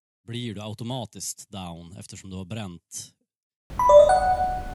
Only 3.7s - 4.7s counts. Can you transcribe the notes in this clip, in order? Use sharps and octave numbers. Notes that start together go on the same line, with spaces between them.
B5
D5
D#5
F#5